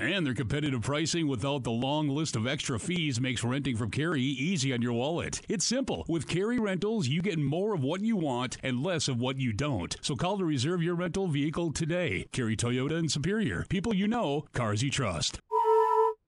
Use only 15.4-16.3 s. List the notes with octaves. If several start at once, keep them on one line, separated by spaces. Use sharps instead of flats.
A4 A#5 B5